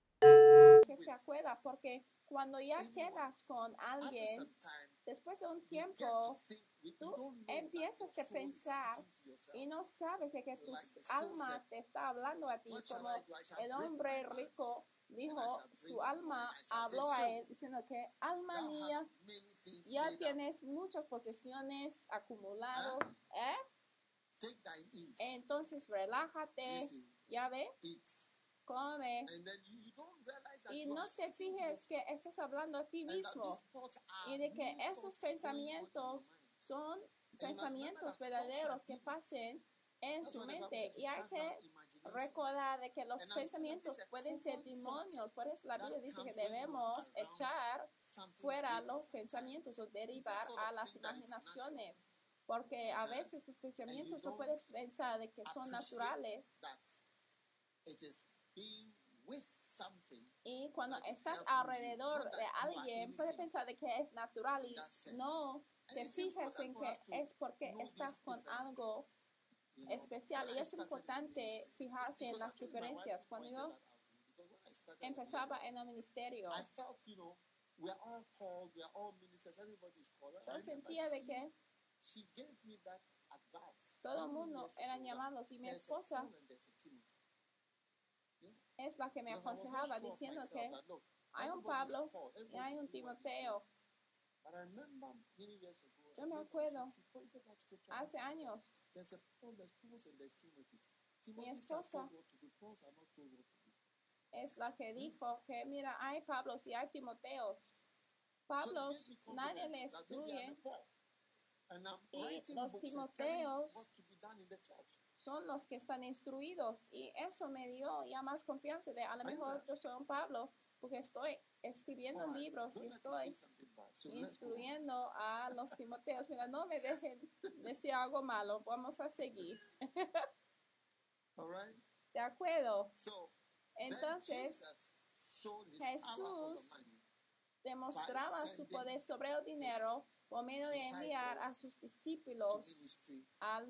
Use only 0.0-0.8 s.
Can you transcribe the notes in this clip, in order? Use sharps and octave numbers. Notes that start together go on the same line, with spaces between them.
A4 F#5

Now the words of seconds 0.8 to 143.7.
que se acuerda, porque cuando ya quedas con alguien, después de un tiempo, tú empiezas a pensar y no sabes de que tu alma te está hablando a ti, como el hombre rico dijo, su alma habló a "Soul, él diciendo que alma mía, ya tienes muchas posesiones acumulados, ¿eh? Entonces relájate, ya ve, come. Y no te fijes que estás hablando a ti mismo y de que esos pensamientos son pensamientos verdaderos que pasen en su mente y hay que recordar de que los pensamientos pueden ser demonios, por eso la Biblia dice que debemos echar fuera los pensamientos o derivar a las imaginaciones, porque a veces tus pensamientos no puedes pensar de que son naturales. y cuando estás alrededor de alguien puedes pensar de que es natural y no te important en que es porque estás con algo. Especial. Y es importante fijarse en las diferencias. Cuando yo empezaba en el ministerio, yo sentía de que todo el mundo eran llamados y mi esposa es la que me aconsejaba diciendo que hay un Pablo y hay un Timoteo. Yo me acuerdo, Hace años, There's a Paul, there's Pauls, and there's Timothy's. Timothy's are told what to do, Pauls are not told what to do. es la que dijo que mira, hay Pablos y hay Timoteos. So Pablos, me nadie le instruye, Paul. And I'm Y los Timoteos what to be done in the church. son los que están instruidos y eso me dio ya más confianza de a lo mejor yo soy un Pablo porque estoy escribiendo libros y estoy instruyendo a los Timoteos. Mira, no me dejen decir algo malo, vamos a seguir. ¿De acuerdo? Entonces, Jesús demostraba su poder sobre el dinero por medio de enviar a sus discípulos al